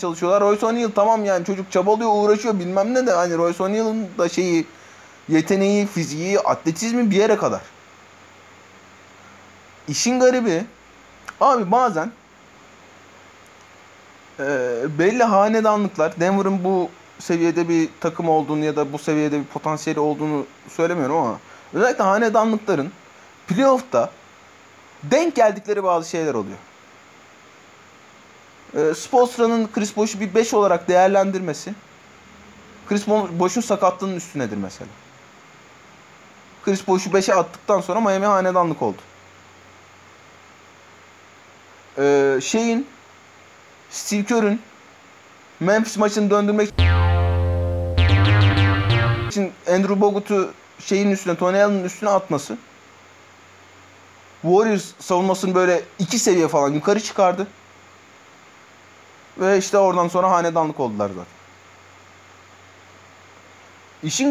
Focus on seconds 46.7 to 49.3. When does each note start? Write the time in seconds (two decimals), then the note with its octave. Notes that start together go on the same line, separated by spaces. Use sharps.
46.79 F2
47.98 F2
48.09 G2
48.25 G#2
48.41 G2
48.57 G2
48.90 A#2